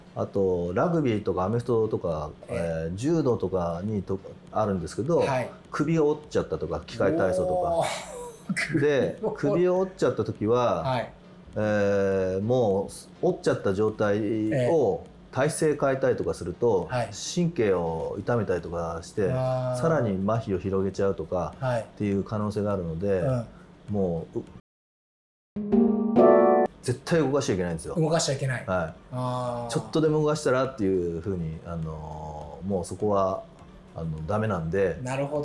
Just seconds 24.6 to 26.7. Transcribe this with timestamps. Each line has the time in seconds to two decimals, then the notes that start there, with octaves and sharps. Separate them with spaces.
25.56 G#3
25.72 G#3 A#3 G4
26.16 B3 F4 F#4 A4 D5 E5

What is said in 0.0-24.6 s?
あとラグビーとかアメフトとか、ええ。ー柔道とかにとあるんですけど、はい。首を折っちゃったとか機械体操とおかー。で首を。折っちゃった時は、はい。えーもう折っちゃった状態を体勢変えたりとかすると、はい。神経を痛めたりとかしてさらに麻痺を広げちゃうとかはい。っていう可能性があるので、うん。もうう